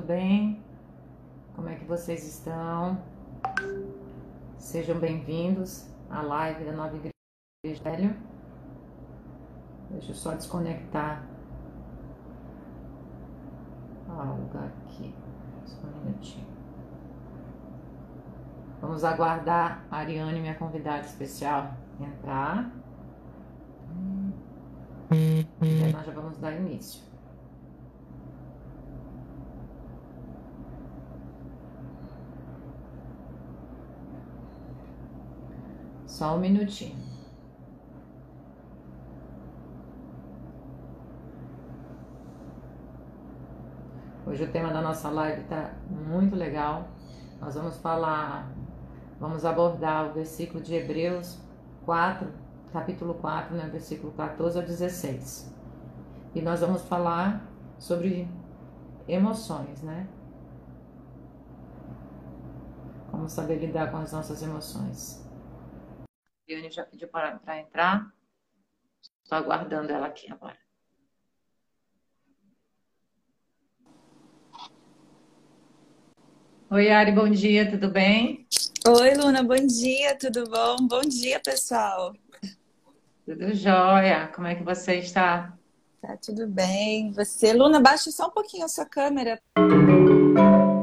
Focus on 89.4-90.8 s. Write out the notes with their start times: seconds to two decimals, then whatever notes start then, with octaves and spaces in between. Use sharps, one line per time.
89.56 F#3 D#4 G#4
89.70 D3 D#3 D4 G4 A#4 D6
89.88 D4 F#4 C#5
90.07 D4 G#4
90.36 G3 C5 E5 B5
90.53 C#5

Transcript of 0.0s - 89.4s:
bem? Como é que vocês estão? Sejam bem-vindos à live da Nova Igreja Velho. Deixa eu só desconectar algo aqui. Só um minutinho. Vamos aguardar a Ariane, minha convidada especial, entrar. E aí nós já vamos dar início. Só um minutinho. Hoje o tema da nossa live está muito legal. Nós vamos falar, vamos abordar o versículo de Hebreus 4, capítulo 4, né, versículo 14 ao 16. E nós vamos falar sobre emoções, né? Como saber lidar com as nossas emoções. Viane já pediu para, para entrar. Estou aguardando ela aqui agora. Oi, Ari, bom dia, tudo bem? Oi, Luna, bom dia, tudo bom? Bom dia, pessoal. Tudo jóia. Como é que você está? Tá tudo bem. Você, Luna, baixa só um pouquinho a sua câmera,